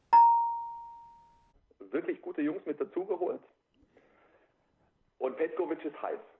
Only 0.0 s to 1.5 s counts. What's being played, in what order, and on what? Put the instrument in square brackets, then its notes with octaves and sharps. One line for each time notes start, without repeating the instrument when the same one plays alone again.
[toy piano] A#5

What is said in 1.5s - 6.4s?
wirklich gute Jungs mit dazugeholt. Und Petkovic ist heiß.